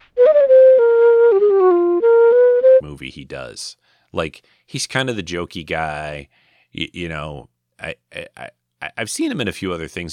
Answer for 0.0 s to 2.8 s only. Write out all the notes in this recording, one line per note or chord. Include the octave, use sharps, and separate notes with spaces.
B4
D#5
D5
C#5
C5
A#4
G4
G#4
G4
F#4
F4
A#4
B4
C5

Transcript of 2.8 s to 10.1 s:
movie he does. Like he's kind of the jokey guy, you, you know. I, I I've seen him in a few other things.